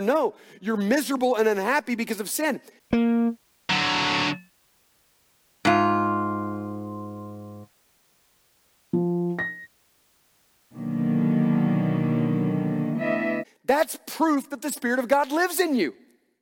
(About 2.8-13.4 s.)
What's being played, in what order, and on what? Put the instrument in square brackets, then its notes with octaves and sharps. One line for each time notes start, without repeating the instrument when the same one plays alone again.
[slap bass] A#3
[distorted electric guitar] D3 F#3
[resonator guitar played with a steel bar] G#2 F4
[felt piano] F3
A#6
[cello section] B2 D3 D#3 F#3 A#3
D3 E3 A3 B3 D#5 E5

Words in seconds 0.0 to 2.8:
No, you're miserable and unhappy because of sin.